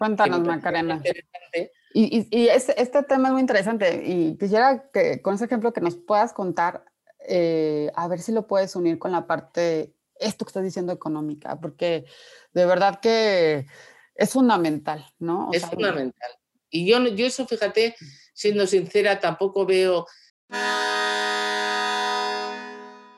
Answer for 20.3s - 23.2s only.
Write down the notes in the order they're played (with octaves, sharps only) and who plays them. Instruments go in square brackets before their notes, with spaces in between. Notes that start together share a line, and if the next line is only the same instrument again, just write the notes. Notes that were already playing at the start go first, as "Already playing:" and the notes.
[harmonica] G#3 B3 D#4